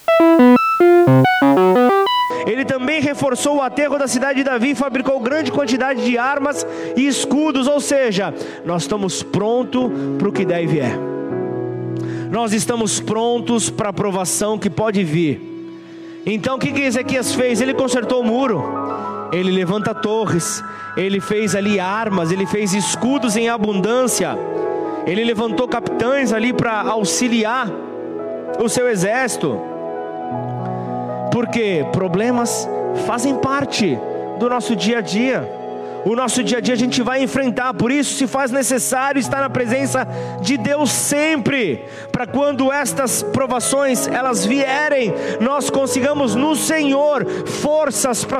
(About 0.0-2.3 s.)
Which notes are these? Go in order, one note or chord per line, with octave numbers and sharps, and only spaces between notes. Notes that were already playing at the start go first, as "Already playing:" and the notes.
E5
E4
B3
E6
F4
C3
F#5
C#3
F#3
B3
G4
B5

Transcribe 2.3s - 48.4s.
Ele também reforçou o aterro da cidade de Davi e fabricou grande quantidade de armas e escudos. Ou seja, nós estamos prontos para o que deve é. Nós estamos prontos para a provação que pode vir. Então o que, que Ezequias fez? Ele consertou o muro, ele levanta torres, ele fez ali armas, ele fez escudos em abundância, ele levantou capitães ali para auxiliar o seu exército, porque problemas fazem parte do nosso dia a dia o nosso dia a dia a gente vai enfrentar, por isso se faz necessário estar na presença de Deus sempre, para quando estas provações elas vierem, nós consigamos no Senhor forças para